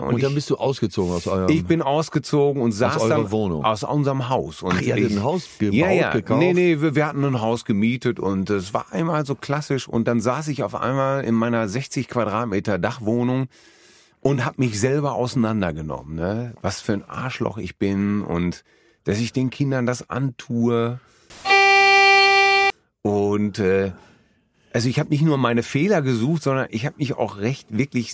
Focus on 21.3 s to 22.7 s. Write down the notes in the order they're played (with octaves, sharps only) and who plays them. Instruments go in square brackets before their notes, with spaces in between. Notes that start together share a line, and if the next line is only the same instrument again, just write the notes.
[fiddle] G4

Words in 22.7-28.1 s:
und äh, also ich habe nicht nur meine Fehler gesucht, sondern ich habe mich auch recht wirklich